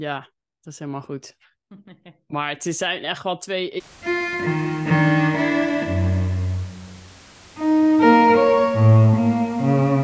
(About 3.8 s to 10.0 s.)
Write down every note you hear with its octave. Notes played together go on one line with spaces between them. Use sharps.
F4
D#3
D#3 D4
D4 E4
F#2
D#4
A#3 A#4
C#5
A2
A#3
C#3